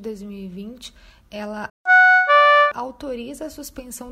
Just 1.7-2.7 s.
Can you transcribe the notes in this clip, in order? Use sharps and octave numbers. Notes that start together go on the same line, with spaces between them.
F#5
D5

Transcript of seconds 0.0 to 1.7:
2020, ela